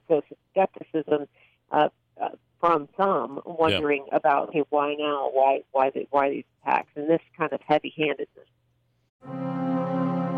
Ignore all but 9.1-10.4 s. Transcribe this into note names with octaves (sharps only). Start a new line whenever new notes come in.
C#3 F3 C4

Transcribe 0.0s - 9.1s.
So skepticism uh, uh, from some, wondering yeah. about okay, why now? Why why the, why these attacks? And this kind of heavy-handedness.